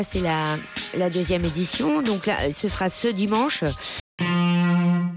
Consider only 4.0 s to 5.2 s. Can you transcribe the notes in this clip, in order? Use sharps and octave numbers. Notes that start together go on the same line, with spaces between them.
F3